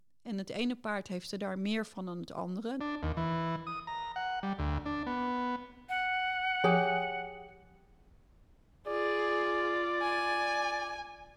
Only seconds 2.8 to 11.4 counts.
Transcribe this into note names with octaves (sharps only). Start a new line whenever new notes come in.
D4
D#2
E3
D#6
A#5
F#5
G3
D2
D4
B3
F#5
F3 G4 G#4 G#5
F4 G#4 D5
G#5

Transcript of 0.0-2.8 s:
en het ene paard heeft er daar meer van dan het andere.